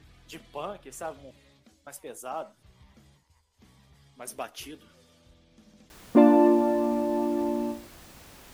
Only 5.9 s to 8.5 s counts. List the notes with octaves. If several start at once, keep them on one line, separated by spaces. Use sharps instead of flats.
A#3 D4 F4 D5 A5